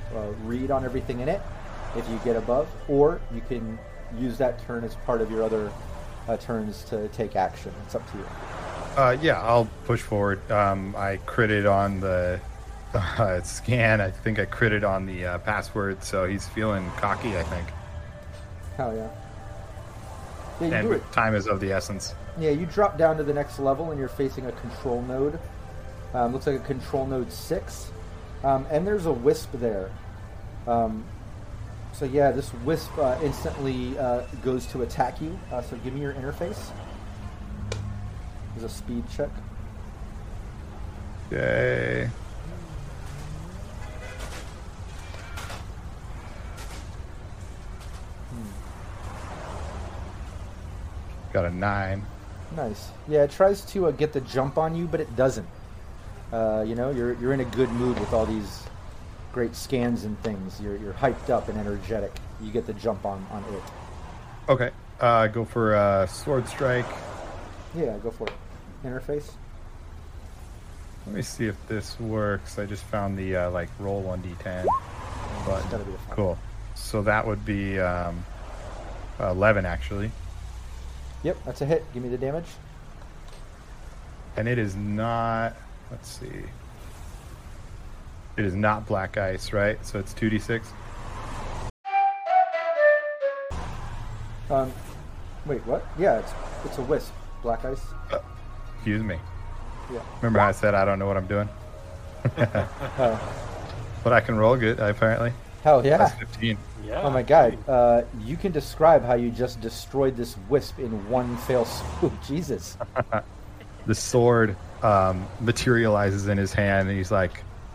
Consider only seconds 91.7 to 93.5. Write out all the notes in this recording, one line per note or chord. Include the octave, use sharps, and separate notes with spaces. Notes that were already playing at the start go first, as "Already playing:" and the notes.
G5
E5
F#5
E5
D5
C#5